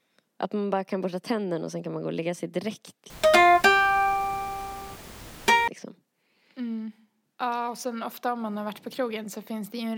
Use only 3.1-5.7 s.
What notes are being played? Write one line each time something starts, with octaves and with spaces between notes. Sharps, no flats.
D#5
F4 F5
G4 G5
A#4 A#5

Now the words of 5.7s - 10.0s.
liksom. Ja, och sen ofta om man har varit på krogen så finns det ju en